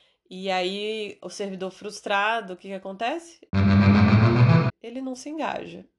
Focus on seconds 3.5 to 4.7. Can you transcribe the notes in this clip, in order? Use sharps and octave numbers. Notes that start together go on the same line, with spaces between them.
G2
G2
G2
G#2
A2
A#2
B2
E3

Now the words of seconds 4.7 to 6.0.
Ele não se engaja.